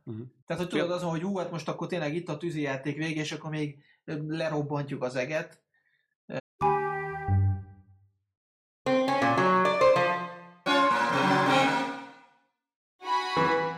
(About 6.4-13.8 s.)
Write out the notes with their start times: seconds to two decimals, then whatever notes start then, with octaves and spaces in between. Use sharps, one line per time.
6.61 D#2 G4 G#5 B5 D6
7.28 G2
8.86 C4
9.08 C#4
9.22 A#2
9.38 F#3
9.65 D5
9.81 C5
9.96 F3
10.66 C#4 F4 C#5
10.91 A#2 A#3
11.09 F2 C3
11.22 A#2 C#3 F#3
11.46 C3 D#3 C4
11.63 A#3
13.04 F#4 G#5 B5
13.37 E3